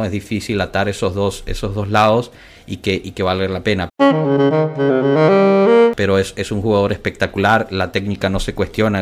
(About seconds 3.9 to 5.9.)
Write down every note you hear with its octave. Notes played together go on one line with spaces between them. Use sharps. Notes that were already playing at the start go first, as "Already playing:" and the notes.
C#4
D#3
C#3
C#3
D#3
C#3
C3
C#3
D#3
G3
A#3